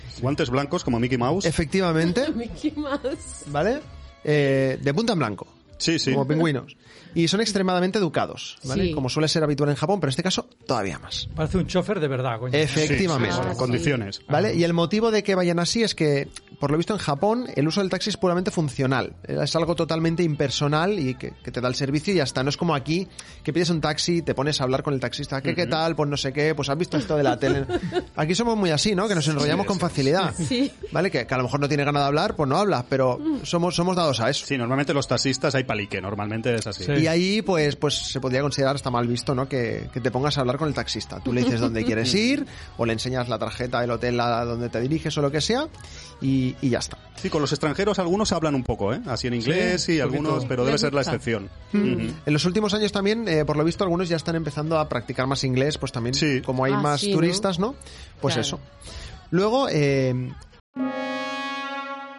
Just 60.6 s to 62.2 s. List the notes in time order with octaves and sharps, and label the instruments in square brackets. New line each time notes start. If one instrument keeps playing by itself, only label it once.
[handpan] C4 D#5 [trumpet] C#4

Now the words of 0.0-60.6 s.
Guantes blancos como Mickey Mouse. Efectivamente, Mickey Mouse. ¿vale? Eh, de punta en blanco, Sí, sí. como pingüinos. Y son extremadamente educados, ¿vale? Sí. Como suele ser habitual en Japón, pero en este caso todavía más. Parece un chofer de verdad, coño. Efectivamente. Sí, sí, sí, sí. condiciones. ¿Vale? Y el motivo de que vayan así es que por lo visto en Japón el uso del taxi es puramente funcional. Es algo totalmente impersonal y que, que te da el servicio y ya está. No es como aquí que pides un taxi, te pones a hablar con el taxista, ¿qué, qué tal? Pues no sé qué, pues has visto esto de la tele. Aquí somos muy así, ¿no? Que nos enrollamos con facilidad. Sí. ¿Vale? Que, que a lo mejor no tiene ganas de hablar, pues no hablas, pero somos, somos dados a eso. Sí, normalmente los taxistas hay palique, normalmente es así. Sí. Y ahí, pues, pues se podría considerar hasta mal visto, ¿no? Que, que te pongas a hablar con el taxista. Tú le dices dónde quieres ir, o le enseñas la tarjeta del hotel a donde te diriges o lo que sea, y, y ya está. Sí, con los extranjeros algunos hablan un poco, ¿eh? Así en inglés Sí, y un algunos, poquito. pero debe ser la excepción. Mm. Ujú. En los últimos años también, eh, por lo visto, algunos ya están empezando a practicar más inglés, pues también, Sí. como hay Ah, más sí, ¿no? turistas, ¿no? Pues Claro. eso. Luego, eh,